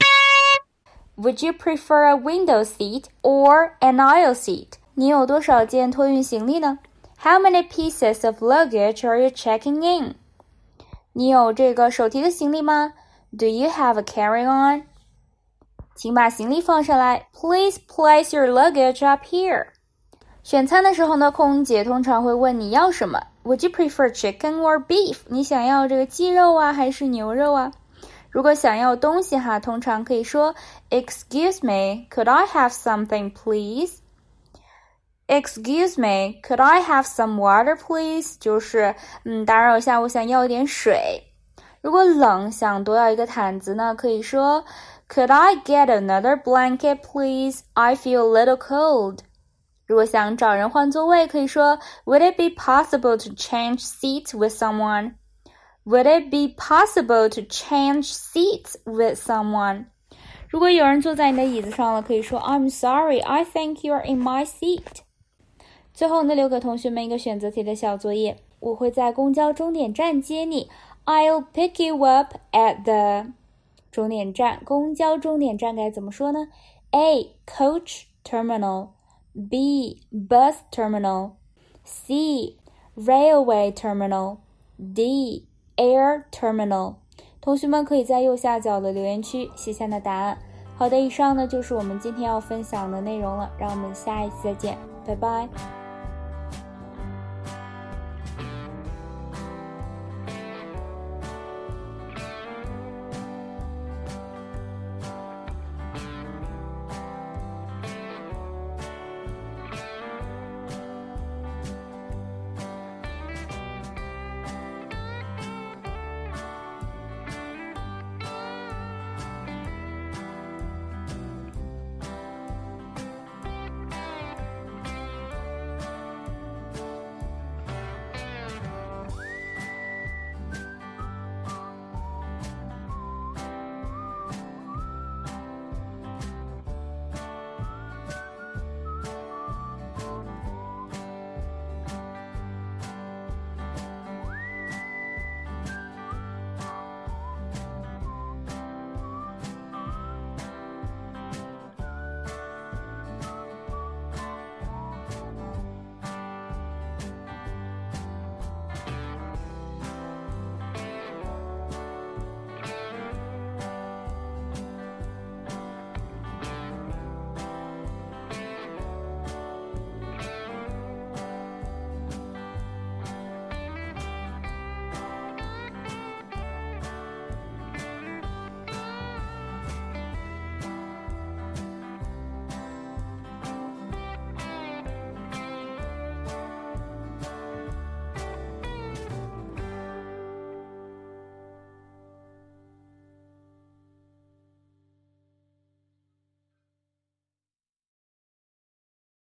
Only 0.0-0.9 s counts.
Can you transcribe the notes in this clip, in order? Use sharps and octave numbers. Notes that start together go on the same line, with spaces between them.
C#5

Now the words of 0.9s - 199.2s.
？Would you prefer a window seat or an aisle seat？你有多少件托运行李呢？How many pieces of luggage are you checking in？你有这个手提的行李吗？Do you have a carry-on？请把行李放上来。Please place your luggage up here。选餐的时候呢，空姐通常会问你要什么。Would you prefer chicken or beef？你想要这个鸡肉啊，还是牛肉啊？如果想要东西哈，通常可以说 Excuse me, could I have something, please? Excuse me, could I have some water, please? 就是嗯，打扰一下，我想要一点水。如果冷，想多要一个毯子呢，可以说 Could I get another blanket, please? I feel a little cold. 如果想找人换座位，可以说 Would it be possible to change seats with someone? Would it be possible to change seats with someone? 如果有人坐在你的椅子上了，可以说 I'm sorry, I think you're in my seat. 最后呢，留给同学们一个选择题的小作业。我会在公交终点站接你。I'll pick you up at the 终点站，公交终点站该怎么说呢？A coach terminal, B bus terminal, C railway terminal, D air terminal。同学们可以在右下角的留言区写下你的答案。好的，以上呢就是我们今天要分享的内容了，让我们下一期再见，拜拜。